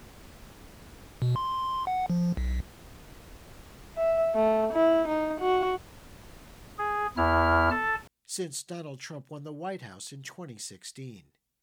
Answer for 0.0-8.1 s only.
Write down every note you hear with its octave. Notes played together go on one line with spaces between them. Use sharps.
B2
C6
F#5
F3
B1
E5
A3
E4
D#4
F#4
G#4
E2 E4 F6
A4 A5